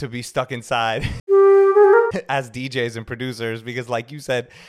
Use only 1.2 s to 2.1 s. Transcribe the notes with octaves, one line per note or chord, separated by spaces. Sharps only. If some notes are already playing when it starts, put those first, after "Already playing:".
G4
G#4
G4
A#4